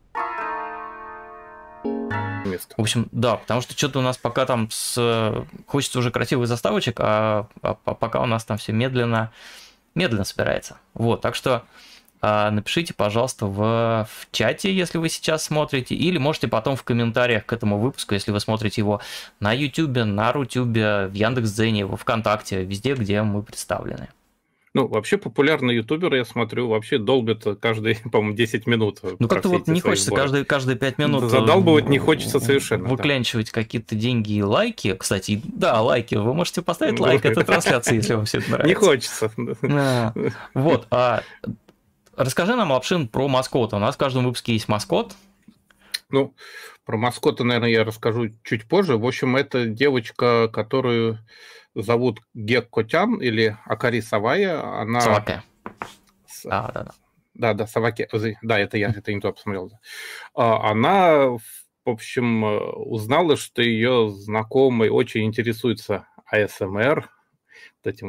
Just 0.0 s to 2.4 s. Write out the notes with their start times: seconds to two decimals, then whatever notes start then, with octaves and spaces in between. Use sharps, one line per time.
0.15 E4 F4 A#4 A5 C#6 D#6
0.38 A3 D#4
1.84 A#3 C#4 G#4
2.10 G#2 C#4 A#4 E5 F#6 A6